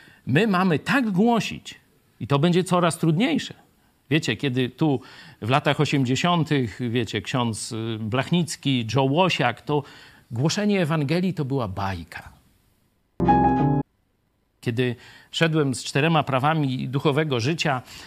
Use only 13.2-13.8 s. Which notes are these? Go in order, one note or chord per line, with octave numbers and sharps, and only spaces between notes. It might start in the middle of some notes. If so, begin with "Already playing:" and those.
Already playing: C2 F3
C3 G#5
C4 G#5
D3